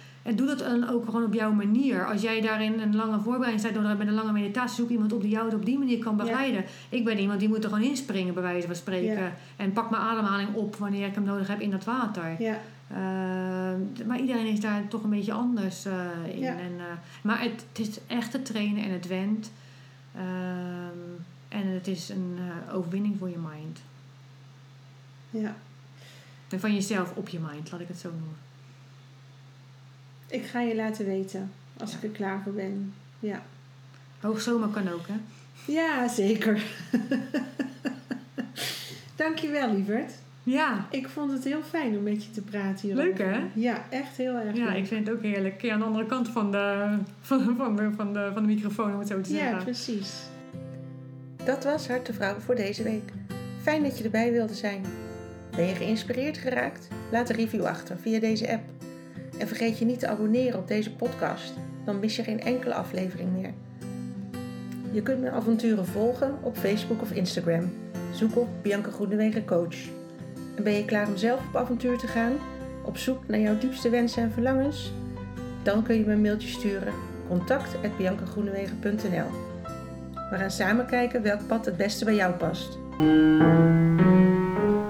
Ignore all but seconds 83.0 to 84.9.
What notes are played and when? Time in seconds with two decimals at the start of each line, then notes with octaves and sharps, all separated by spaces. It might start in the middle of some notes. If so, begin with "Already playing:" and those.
Already playing: D#3
83.40 E3
83.98 F#3
84.56 G#3